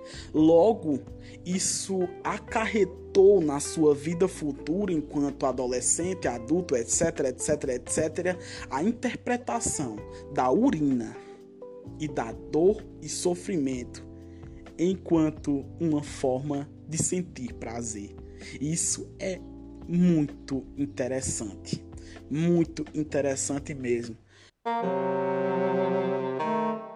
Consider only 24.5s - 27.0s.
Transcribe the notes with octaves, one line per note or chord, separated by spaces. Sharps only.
A#3
C3 F#3
D#3 A3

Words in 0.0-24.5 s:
Logo, isso acarretou na sua vida futura, enquanto adolescente, adulto, etc, etc, etc, a interpretação da urina e da dor e sofrimento, enquanto uma forma de sentir prazer. Isso é muito interessante, muito interessante mesmo,